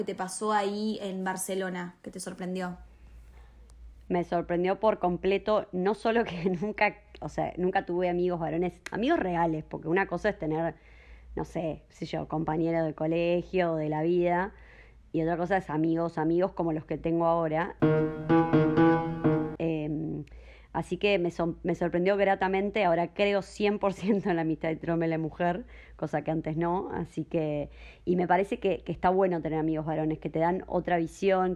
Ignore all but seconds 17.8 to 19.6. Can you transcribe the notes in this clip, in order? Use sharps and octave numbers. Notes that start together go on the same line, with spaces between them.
D#3
E3
D#3
E3
D#3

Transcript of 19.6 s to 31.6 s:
eh, así que me, me sorprendió gratamente, ahora creo 100% en la amistad entre hombre y mujer, cosa que antes no, así que, y me parece que, que está bueno tener amigos varones, que te dan otra visión,